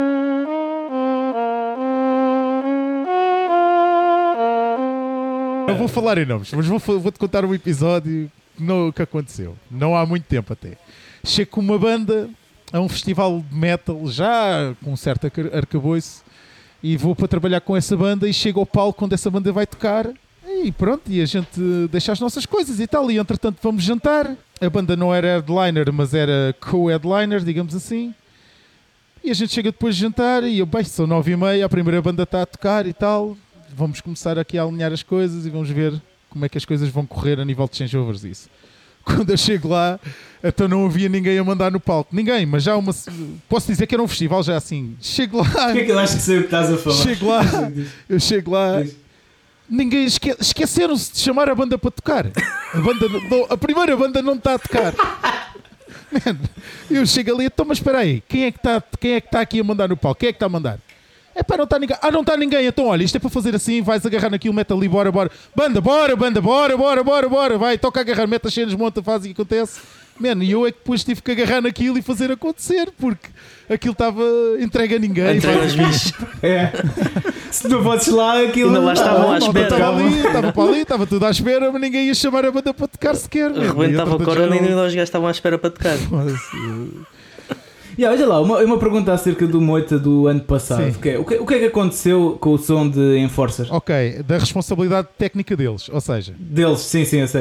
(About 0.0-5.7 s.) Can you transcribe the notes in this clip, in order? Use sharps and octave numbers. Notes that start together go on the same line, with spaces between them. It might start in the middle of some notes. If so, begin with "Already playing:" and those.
Already playing: C#4
D#4
C4
A#3
C4
C#4
F#4
F4
A#3
C4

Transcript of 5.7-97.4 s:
não vou falar em nomes, mas vou, fa- vou-te contar um episódio que, não- que aconteceu. Não há muito tempo até. Chego com uma banda a um festival de metal, já com um certo arca- arcabouço, e vou para trabalhar com essa banda e chego ao palco onde essa banda vai tocar. E pronto, e a gente deixa as nossas coisas e tal. E entretanto vamos jantar. A banda não era headliner, mas era co-headliner, digamos assim. E a gente chega depois de jantar e eu, bem, são nove e meia, a primeira banda está a tocar e tal. vamos começar aqui a alinhar as coisas e vamos ver como é que as coisas vão correr a nível de changeovers isso. Quando eu chego lá, então não havia ninguém a mandar no palco. Ninguém, mas já uma. Posso dizer que era um festival já assim. Chego lá. Porquê é que eu acho que sei o que estás a falar? Chego lá, eu chego lá. Ninguém esque esqueceram-se de chamar a banda para tocar. A, banda, não- a primeira banda não está a tocar. Man, eu chego ali, então, mas espera aí, quem é que está é que está aqui a mandar no palco? Quem é que está a mandar? É pá, não está ninguém. Ah, não está ninguém. Então, olha, isto é para fazer assim, vais agarrar naquilo, mete ali, bora, bora. Banda, bora, banda, bora, bora, bora, bora. Vai, toca a agarrar, mete as cenas, monta, faz e acontece. Mano, e eu é que depois tive que agarrar naquilo e fazer acontecer, porque aquilo estava entregue a ninguém. Entregue aos bichos. É. Se tu fosses lá, aquilo. Ainda lá estavam à espera. Estava ali, estava para ali, estava tudo à espera, mas ninguém ia chamar a banda para tocar sequer. Rebentava E, o entretanto, corona e não- os gajos estavam à espera para tocar. E olha lá, uma, uma pergunta acerca do Moita do ano passado. Que é, o, que, o que é que aconteceu com o som de Enforcer? Ok, da responsabilidade técnica deles, ou seja, Deles, sim, sim, eu sei.